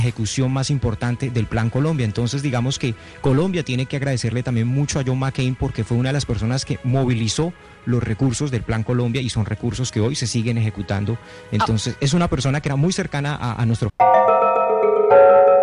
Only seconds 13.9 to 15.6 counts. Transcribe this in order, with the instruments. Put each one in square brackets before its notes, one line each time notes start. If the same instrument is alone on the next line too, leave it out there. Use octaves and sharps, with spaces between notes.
[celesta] C5 F5 A#5 D6 [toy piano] F#5
[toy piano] E5
A#4
A#4
A#4
A4
G#4
A4
[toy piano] B4 [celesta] C#5 F#5 A5
[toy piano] A#4
A#4